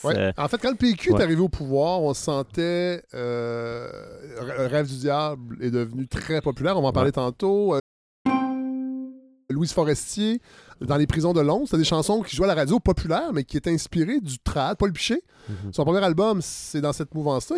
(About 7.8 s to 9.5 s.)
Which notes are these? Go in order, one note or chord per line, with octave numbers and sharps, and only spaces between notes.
C4 G5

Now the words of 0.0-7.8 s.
Ouais. euh, En fait, quand le PQ est arrivé au pouvoir, on se sentait. Rêve du diable est devenu très populaire. On va en parler tantôt.